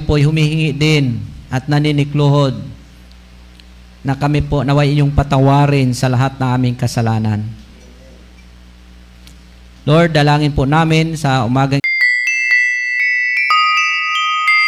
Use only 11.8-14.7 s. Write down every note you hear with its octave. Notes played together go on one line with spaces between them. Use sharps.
C7
B6
E7
B6
C#7
D7
D#6
E7
G7
C7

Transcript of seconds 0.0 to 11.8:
po ay humihingi din at naninikluhod na kami po naway inyong patawarin sa lahat ng aming kasalanan. Lord, dalangin po namin sa umagang